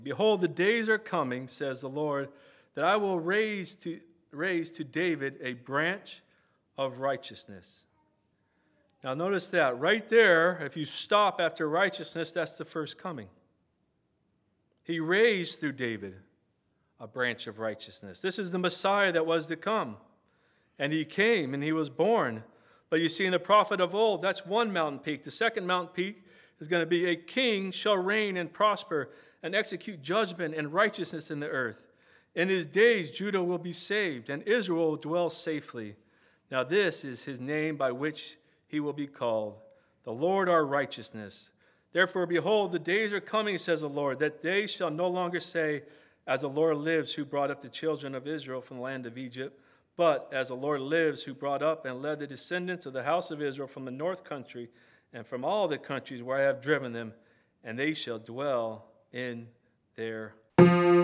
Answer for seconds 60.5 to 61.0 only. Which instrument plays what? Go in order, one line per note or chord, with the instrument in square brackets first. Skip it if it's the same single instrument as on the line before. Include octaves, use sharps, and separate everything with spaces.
[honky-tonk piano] F3